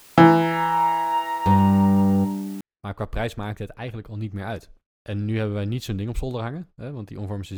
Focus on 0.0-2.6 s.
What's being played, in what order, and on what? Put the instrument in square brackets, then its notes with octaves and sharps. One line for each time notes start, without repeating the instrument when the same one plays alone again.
[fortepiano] E3 [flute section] A#5
[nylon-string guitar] G2